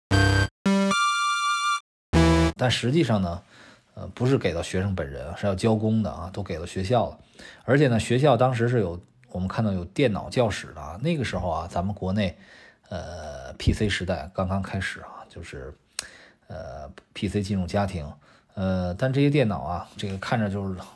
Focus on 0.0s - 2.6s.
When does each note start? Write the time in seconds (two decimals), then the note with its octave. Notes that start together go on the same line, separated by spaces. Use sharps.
0.11 C2 G2 G6
0.66 G3
0.91 D6 F6
2.13 D#2 E3 E4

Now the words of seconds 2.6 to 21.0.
但实际上呢，呃，不是给到学生本人，是要交工的啊，都给了学校了。而且呢，学校当时是有我们看到有电脑教室的啊。那个时候啊，咱们国内 呃 PC 时代刚刚开始啊，就是。呃，PC 进入家庭，呃，但这些电脑啊，这个看着就是